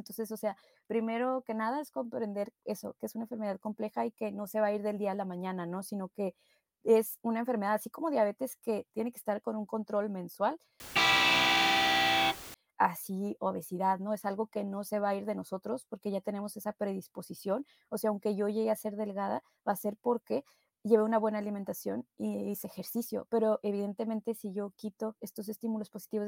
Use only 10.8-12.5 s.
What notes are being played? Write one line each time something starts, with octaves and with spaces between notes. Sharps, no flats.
E4 G4